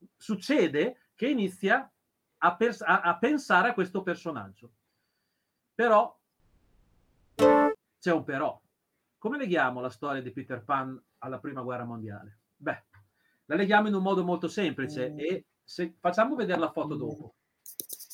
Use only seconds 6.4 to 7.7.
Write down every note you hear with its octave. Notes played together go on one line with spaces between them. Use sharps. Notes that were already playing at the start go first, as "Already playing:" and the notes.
A3 D4 A4 C5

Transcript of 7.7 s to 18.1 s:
c'è un però come leghiamo la storia di Peter Pan alla prima guerra mondiale? Beh, la leghiamo in un modo molto semplice mm. e se, facciamo vedere la foto dopo.